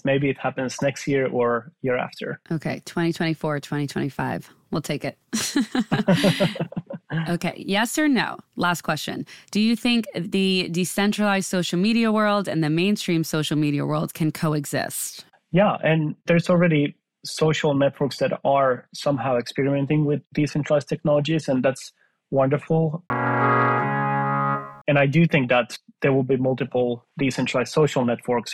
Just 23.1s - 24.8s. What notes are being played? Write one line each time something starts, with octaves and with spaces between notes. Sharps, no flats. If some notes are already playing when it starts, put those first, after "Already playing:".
Already playing: B2 A#3 C#4
G#4
C#3 G#3 C#4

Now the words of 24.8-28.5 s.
And I do think that there will be multiple decentralized social networks.